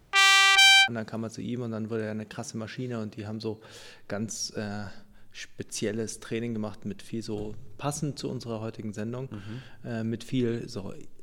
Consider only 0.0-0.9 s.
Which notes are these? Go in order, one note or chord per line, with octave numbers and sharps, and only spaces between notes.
G4
G5